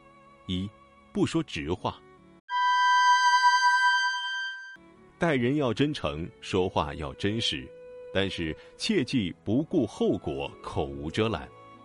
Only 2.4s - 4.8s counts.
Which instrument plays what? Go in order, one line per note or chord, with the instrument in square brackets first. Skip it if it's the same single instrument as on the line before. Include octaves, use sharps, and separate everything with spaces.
[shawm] B5 [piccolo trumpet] G6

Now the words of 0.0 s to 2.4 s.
一，不说直话，